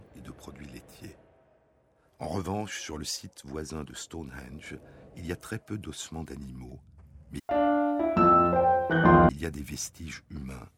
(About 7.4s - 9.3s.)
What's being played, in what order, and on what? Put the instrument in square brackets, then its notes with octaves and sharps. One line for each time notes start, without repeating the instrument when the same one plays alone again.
[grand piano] D4 F5
E4
F2 F3 E6
C5 G5
E3 F#6 G6
B1 E2 D#3 F3 F4 C6